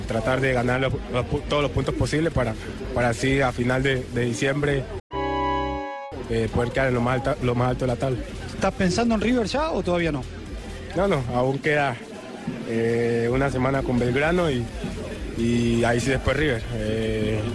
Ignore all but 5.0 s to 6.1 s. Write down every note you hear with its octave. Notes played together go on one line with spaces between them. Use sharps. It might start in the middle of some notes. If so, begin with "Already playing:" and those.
C2 D4 G4 C#5 G#5 B5